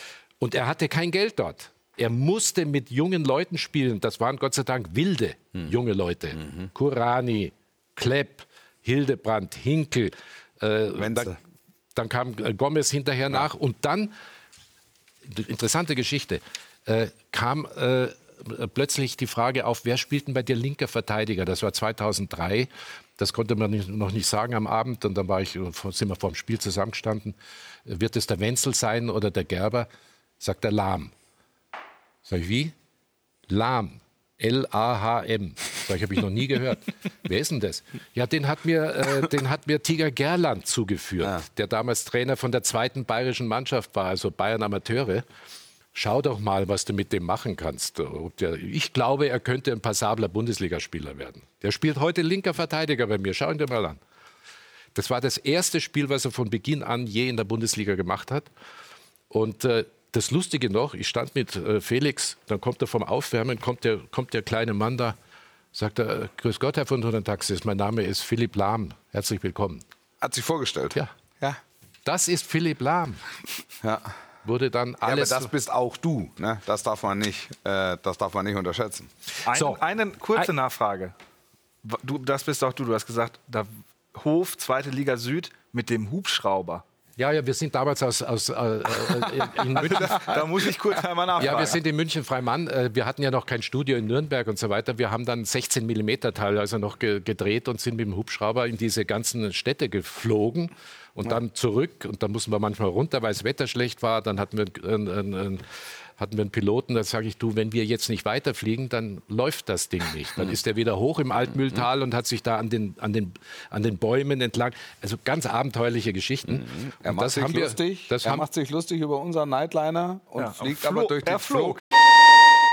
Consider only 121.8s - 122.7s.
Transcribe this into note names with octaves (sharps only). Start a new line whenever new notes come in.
A#5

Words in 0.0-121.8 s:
Und er hatte kein Geld dort. Er musste mit jungen Leuten spielen. Das waren Gott sei Dank wilde junge Leute. Kurani, Klepp, Hildebrand, Hinkel. Äh, dann, dann kam äh, Gomez hinterher nach und dann interessante Geschichte, äh, kam äh, plötzlich die Frage auf, wer spielt denn bei dir linker Verteidiger? Das war 2003. Das konnte man nicht, noch nicht sagen am Abend. Und dann war ich, sind wir vor dem Spiel zusammengestanden. Wird es der Wenzel sein oder der Gerber? Sagt der Lahm. Sag ich, wie? Lahm. L-A-H-M. Österreich habe ich noch nie gehört. Wer ist denn das? Ja, den hat mir, äh, den hat mir Tiger Gerland zugeführt, Ah. der damals Trainer von der zweiten bayerischen Mannschaft war, also Bayern Amateure. Schau doch mal, was du mit dem machen kannst. Ich glaube, er könnte ein passabler Bundesligaspieler werden. Der spielt heute linker Verteidiger bei mir. Schau ihn dir mal an. Das war das erste Spiel, was er von Beginn an je in der Bundesliga gemacht hat. Und äh, das Lustige noch, ich stand mit äh, Felix, dann kommt er vom Aufwärmen, kommt der, kommt der kleine Mann da, sagt er, äh, Grüß Gott, Herr von Taxis, mein Name ist Philipp Lahm, herzlich willkommen. Hat sich vorgestellt. Ja. Ja. Das ist Philipp Lahm. Ja. Wurde dann Ja, aber alles... das bist auch du. Ne? Das darf man nicht, äh, das darf man nicht unterschätzen. Ein, So. Eine kurze Ein- Nachfrage. Du, das bist auch du. Du hast gesagt, da Hof, zweite Liga Süd mit dem Hubschrauber. ja, ja, wir sind damals aus, aus äh, äh, in München... Da muss ich kurz einmal nachfragen. Ja, wir sind in München Freimann. Äh, Wir hatten ja noch kein Studio in Nürnberg und so weiter. Wir haben dann 16 Millimeter teilweise noch ge gedreht und sind mit dem Hubschrauber in diese ganzen Städte geflogen und dann zurück. Und da mussten wir manchmal runter, weil das Wetter schlecht war. Dann hatten wir einen, einen, einen, hatten wir einen Piloten, da sage ich, du, wenn wir jetzt nicht weiterfliegen, dann läuft das Ding nicht. Dann ist er wieder hoch im Altmühltal und hat sich da an den, an den, an den Bäumen entlang. Also ganz abenteuerliche Geschichten. Er Und macht sich lustig. das er macht sich lustig über unseren Nightliner und Ja, fliegt er aber flog- durch die er flog.